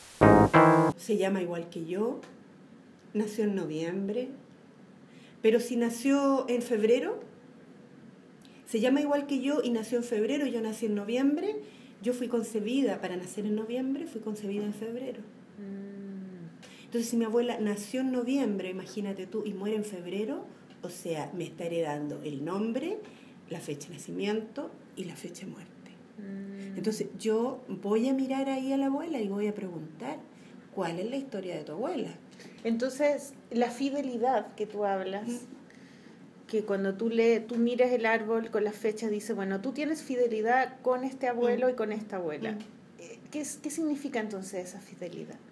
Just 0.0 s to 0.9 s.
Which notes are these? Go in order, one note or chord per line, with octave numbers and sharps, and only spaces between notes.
A1 G#2 D#4
D#3 E3 E4 C5